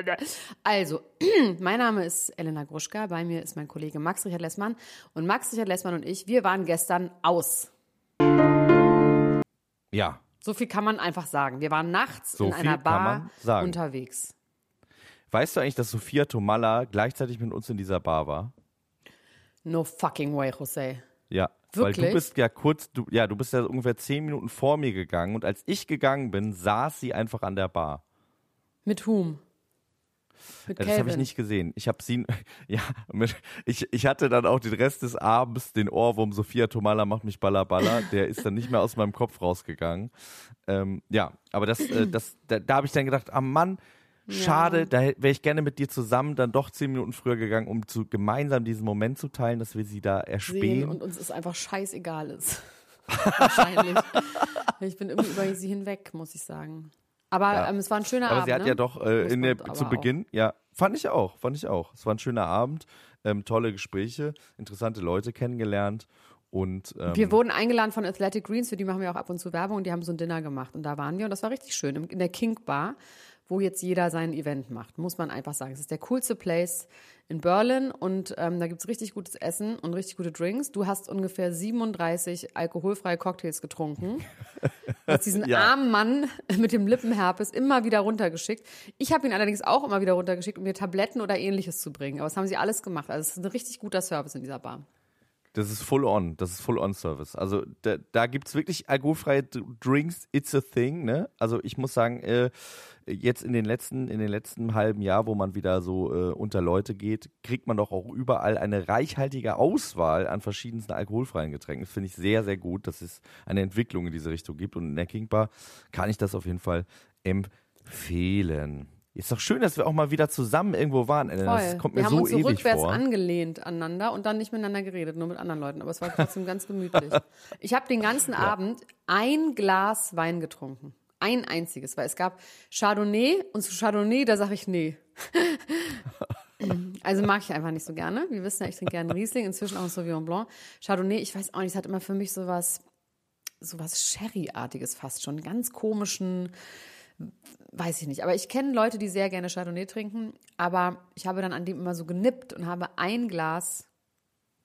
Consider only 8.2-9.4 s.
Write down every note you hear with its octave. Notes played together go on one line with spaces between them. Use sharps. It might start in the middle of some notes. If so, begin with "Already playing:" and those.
Already playing: D3 F4
D3 D#4
A3 F4
D3